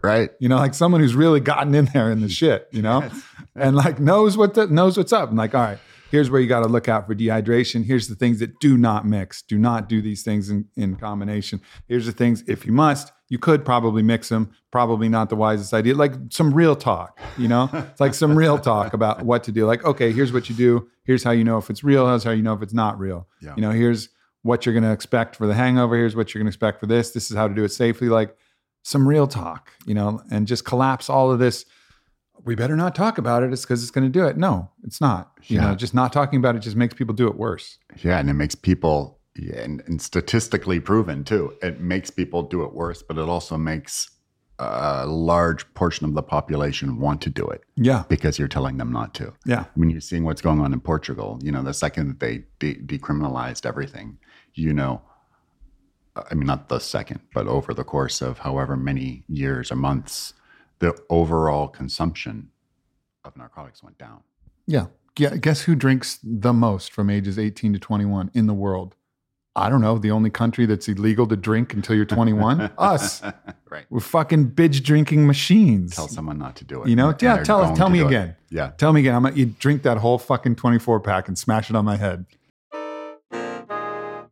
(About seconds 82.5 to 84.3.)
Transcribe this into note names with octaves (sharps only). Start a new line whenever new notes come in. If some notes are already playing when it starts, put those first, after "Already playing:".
D#4 A4 B4 D5
A#2 D3 F3 A#3 C4
D#2 A#2 G#3 G#4 D#5